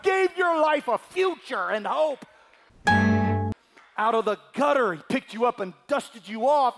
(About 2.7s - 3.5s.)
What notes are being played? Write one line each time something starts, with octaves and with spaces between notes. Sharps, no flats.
G2 A3 G#5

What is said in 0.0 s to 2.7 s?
gave your life a future and hope.